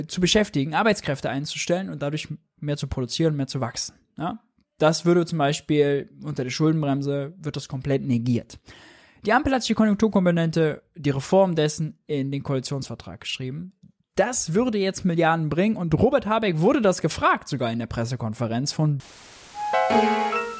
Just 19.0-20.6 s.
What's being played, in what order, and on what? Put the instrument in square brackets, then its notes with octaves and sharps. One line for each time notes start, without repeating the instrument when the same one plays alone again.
[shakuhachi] G#5
[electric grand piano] C5 E5 F#5
[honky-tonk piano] A3 A#3 G#4 [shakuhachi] G#5
[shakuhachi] A#4 [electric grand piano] E6 E7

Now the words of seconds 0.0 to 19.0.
zu beschäftigen, Arbeitskräfte einzustellen und dadurch mehr zu produzieren, mehr zu wachsen. Ja? Das würde zum Beispiel unter der Schuldenbremse wird das komplett negiert. Die Ampel hat sich die Konjunkturkomponente, die Reform dessen in den Koalitionsvertrag geschrieben. Das würde jetzt Milliarden bringen und Robert Habeck wurde das gefragt, sogar in der Pressekonferenz von